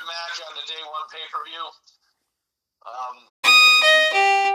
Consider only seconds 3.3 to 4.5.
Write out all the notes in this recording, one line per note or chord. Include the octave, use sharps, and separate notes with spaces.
D#6
D#5
G4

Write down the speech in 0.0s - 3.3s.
match on the day one pay per view. Um,